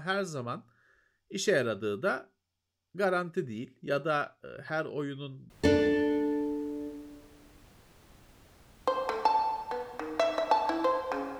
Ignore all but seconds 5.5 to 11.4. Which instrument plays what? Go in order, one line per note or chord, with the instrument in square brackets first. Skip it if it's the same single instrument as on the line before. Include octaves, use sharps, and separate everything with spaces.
[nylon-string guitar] D4 A4
[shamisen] C5
A3
A5
B3
D#3
E5
E5
A5
E4
C5
C#3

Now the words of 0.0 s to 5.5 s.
her zaman işe yaradığı da garanti değil ya da e, her oyunun